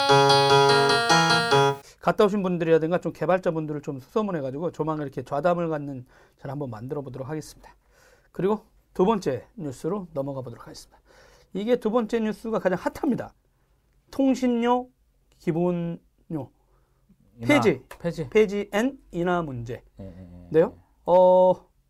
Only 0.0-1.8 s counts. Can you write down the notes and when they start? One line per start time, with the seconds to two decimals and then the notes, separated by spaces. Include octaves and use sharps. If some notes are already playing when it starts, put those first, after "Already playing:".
Already playing: C#4
0.09 C#3
0.30 C#4
0.50 C#3
0.69 A#3
0.89 A#3
1.10 E3 A#4
1.30 A#3
1.51 C#3